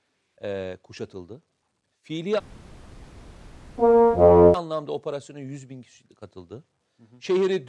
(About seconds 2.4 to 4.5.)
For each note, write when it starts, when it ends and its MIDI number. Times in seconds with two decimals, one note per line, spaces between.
3.80 4.10 58
4.16 4.49 41